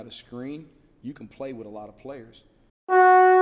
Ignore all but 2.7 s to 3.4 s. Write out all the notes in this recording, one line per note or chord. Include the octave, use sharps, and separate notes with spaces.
F#4